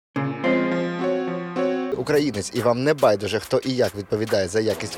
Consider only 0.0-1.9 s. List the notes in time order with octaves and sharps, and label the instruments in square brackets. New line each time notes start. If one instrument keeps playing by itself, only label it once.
[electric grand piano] A#2 [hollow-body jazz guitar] C#3
[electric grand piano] F3 G#3 C#4 F4 [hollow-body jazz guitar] C4
[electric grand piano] F3
C4 F#4 C#5
F3
C4 F#4 C#5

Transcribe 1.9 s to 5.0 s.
українець і вам не байдуже, хто і як відповідає за якість